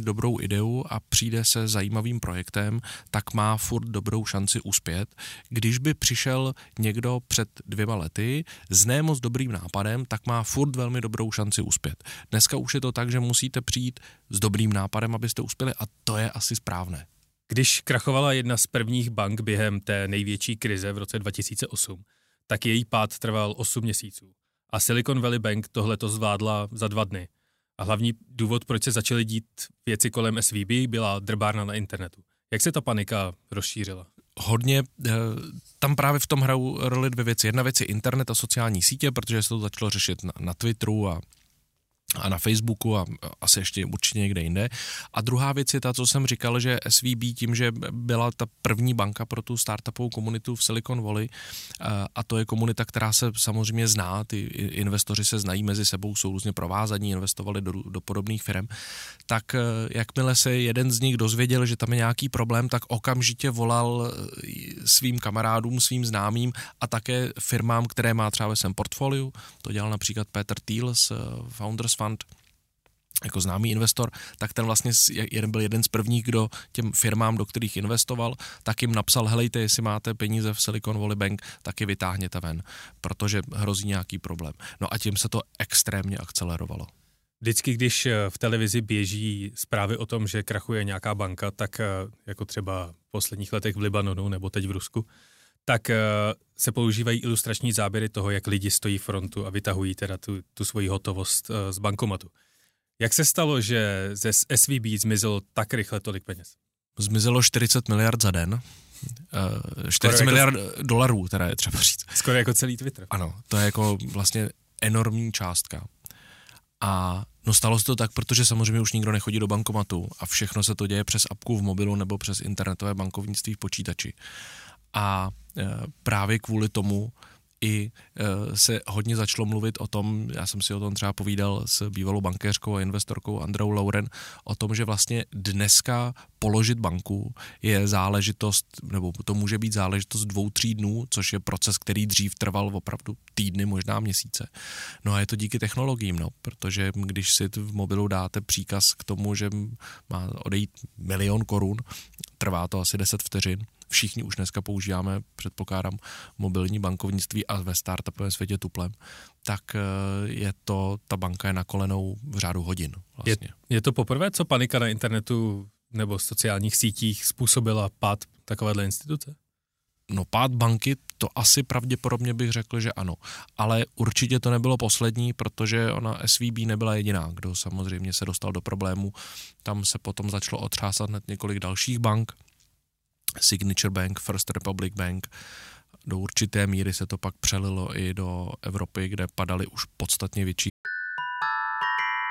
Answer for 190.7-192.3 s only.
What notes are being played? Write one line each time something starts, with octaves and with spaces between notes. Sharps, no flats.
F#6 G6 A6
B5
A5 D6 E6 F6 G#6 A6
B5 C#6 G6 A#6
B6 C7 D7 F#7